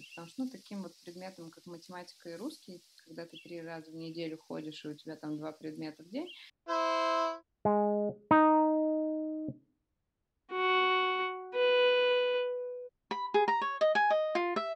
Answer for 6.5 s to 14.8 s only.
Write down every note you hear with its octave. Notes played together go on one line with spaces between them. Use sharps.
E4 C5
G#3
D#4
F#4
B4
B5
G#4
A#5
C#5
D#5
G#5
D#5
F4
E5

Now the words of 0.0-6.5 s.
Потому что ну, таким вот предметом, как математика и русский, когда ты три раза в неделю ходишь, и у тебя там два предмета в день,